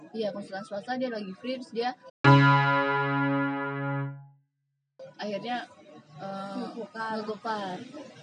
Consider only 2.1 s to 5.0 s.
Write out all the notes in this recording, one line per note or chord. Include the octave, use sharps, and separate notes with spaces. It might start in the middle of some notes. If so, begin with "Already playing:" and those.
C#3 B5